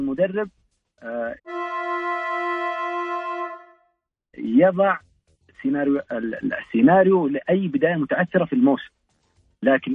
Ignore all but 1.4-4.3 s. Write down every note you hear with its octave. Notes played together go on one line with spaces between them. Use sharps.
F4 E5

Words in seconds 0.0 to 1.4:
المدرب آه،